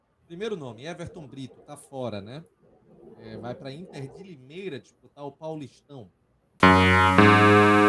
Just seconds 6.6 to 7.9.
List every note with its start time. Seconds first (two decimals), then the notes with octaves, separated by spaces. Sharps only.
6.63 F#2
7.18 G#2